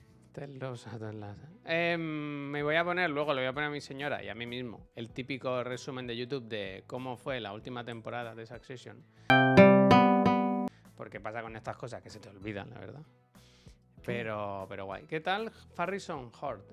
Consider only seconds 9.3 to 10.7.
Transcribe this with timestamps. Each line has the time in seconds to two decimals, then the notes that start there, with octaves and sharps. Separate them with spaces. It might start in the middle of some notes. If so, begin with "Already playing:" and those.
Already playing: C3 F5 G5
9.57 G3
9.91 B3
10.26 B3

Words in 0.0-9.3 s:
Te lo usato en la- Em, me voy a poner, luego le voy a poner a mi señora y a mí mismo, el típico resumen de YouTube de cómo fue la última temporada de Succession.